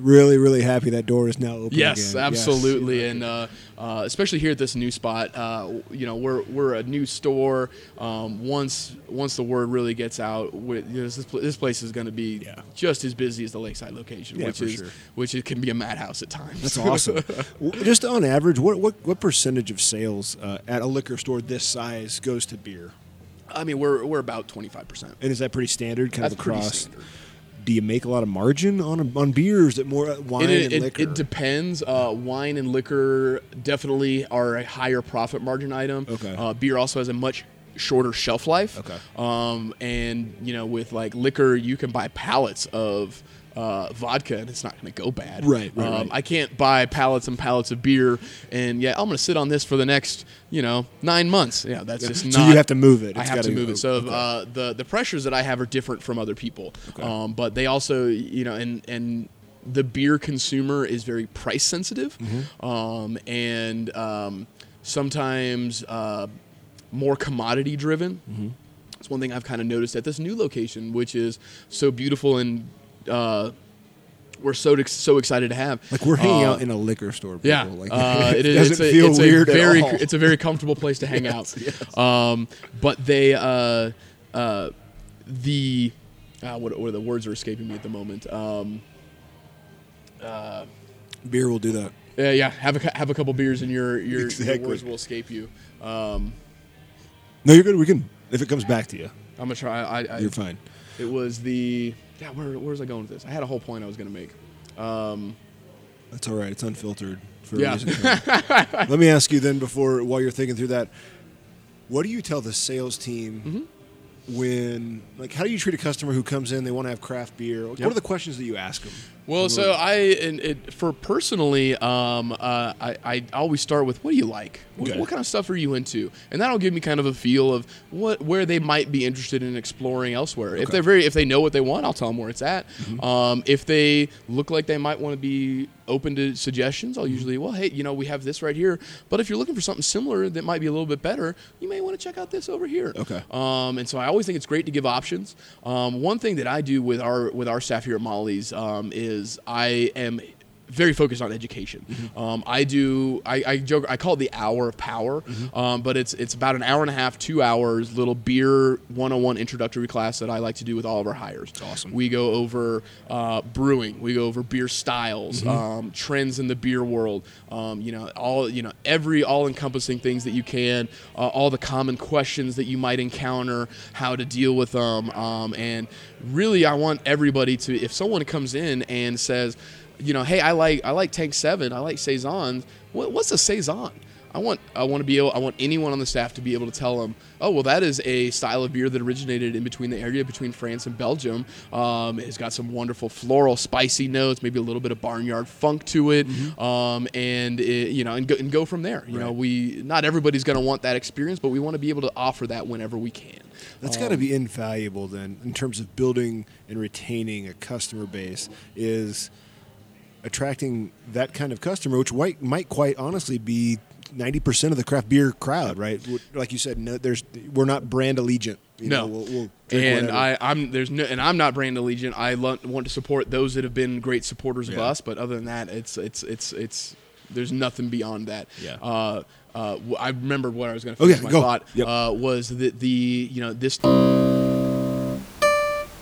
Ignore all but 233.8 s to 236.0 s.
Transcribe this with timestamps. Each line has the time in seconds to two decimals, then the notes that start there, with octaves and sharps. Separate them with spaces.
233.84 C2
235.42 D5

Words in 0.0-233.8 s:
really, really happy that door is now open. Yes, again. absolutely, and uh, uh, especially here at this new spot, uh, you know, we're we're a new store. Um, once once the word really gets out, you know, this this place is going to be Yeah. just as busy as the Lakeside location, Yeah, which is sure. which it can be a madhouse at times. That's awesome. Just on average, what what, what percentage of sales uh, at a liquor store this size goes to beer? I mean, we're we're about twenty five percent. And is that pretty standard, kind That's of across? Do you make a lot of margin on on beer? Or is it more uh, wine It, and it, liquor? it depends. Uh, wine and liquor definitely are a higher profit margin item. Okay. Uh, beer also has a much shorter shelf life. Okay. Um, and you know, with like liquor, you can buy pallets of. Uh, vodka and it's not going to go bad. Right, right, um, right. I can't buy pallets and pallets of beer and yeah, I'm going to sit on this for the next you know nine months. Yeah, that's just not. so you have to move it. I It's have to move it. So okay. uh, the the pressures that I have are different from other people, um, but they also you know and and the beer consumer is very price sensitive, um, and um, sometimes uh, more commodity driven. It's one thing I've kind of noticed at this new location, which is so beautiful and uh, we're so ex- so excited to have. Like we're hanging Uh, out in a liquor store. People. yeah, Like, uh, it is. doesn't it's a, feel it's weird a very, at all. It's a very comfortable place to hang out. Um, but they, uh, uh, the, uh, what, what the words are escaping me at the moment? Um, uh, Beer will do that. yeah, yeah. Have a have a couple beers and your your, Exactly. your words will escape you. Um, No, you're good. We can. If it comes back to you, I'm gonna try. I, I, you're fine. It was the yeah. Where where was I going with this? I had a whole point I was gonna make. Um, That's all right. It's unfiltered for Yeah. a reason. Let me ask you then, before while you're thinking through that, what do you tell the sales team Mm-hmm. when, like, how do you treat a customer who comes in they want to have craft beer? What are the questions that you ask them? Well, so I and it, for personally, um, uh, I, I always start with what do you like? What, Okay. what kind of stuff are you into? And that'll give me kind of a feel of what where they might be interested in exploring elsewhere. If they're very if they know what they want, I'll tell them where it's at. Mm-hmm. Um, if they look like they might want to be open to suggestions, Mm-hmm. I'll usually well, hey, you know, we have this right here. But if you're looking for something similar that might be a little bit better, you may want to check out this over here. Okay. Um, and so I always think it's great to give options. Um, one thing that I do with our with our staff here at Molly's um, I am very focused on education. Um, I do. I, I joke. I call it the hour of power, um, but it's it's about an hour and a half, two hours, little beer 101 introductory class that I like to do with all of our hires. awesome. We go over uh, brewing. We go over beer styles, um, trends in the beer world. Um, you know, all you know, every all-encompassing things that you can. Uh, all the common questions that you might encounter, how to deal with them, um, and really, I want everybody to. If someone comes in and says, you know, hey, I like I like Tank Seven, I like saisons. What, what's a saison? I want I want to be able I want anyone on the staff to be able to tell them, oh well, that is a style of beer that originated in between the area between France and Belgium. Um, it's got some wonderful floral, spicy notes, maybe a little bit of barnyard funk to it, um, and it, you know, and go, and go from there. You know, we not everybody's going to want that experience, but we want to be able to offer that whenever we can. That's got to be invaluable then, in terms of building and retaining a customer base. Is attracting that kind of customer, which might, might quite honestly be ninety percent of the craft beer crowd, right? Like you said, no, there's we're not brand allegiant. You No. know, we'll, we'll and whatever. I, I'm there's no, and I'm not brand allegiant. I lo- want to support those that have been great supporters of us, but other than that, it's it's it's it's there's nothing beyond that. Yeah. Uh, uh, I remember what I was going to finish my go. thought Yep. uh, was that the you know this